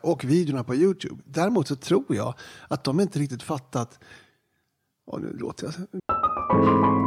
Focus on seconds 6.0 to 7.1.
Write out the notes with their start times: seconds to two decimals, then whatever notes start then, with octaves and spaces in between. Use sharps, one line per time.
6.09 E6
6.23 D#6
6.37 D6
6.50 G#2 E3 A3 C4 B5 C#6
6.66 C6 D6
6.83 B5 C#6